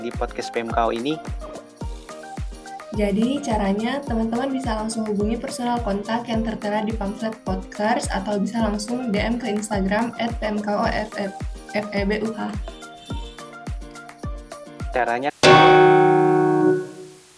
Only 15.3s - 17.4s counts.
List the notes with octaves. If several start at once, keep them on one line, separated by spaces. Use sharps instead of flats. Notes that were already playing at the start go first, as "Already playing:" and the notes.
D#3 F#3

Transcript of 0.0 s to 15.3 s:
di podcast PMKO ini? Jadi caranya teman-teman bisa langsung hubungi personal kontak yang tertera di pamflet podcast atau bisa langsung DM ke Instagram at pmkoFEBUH. Caranya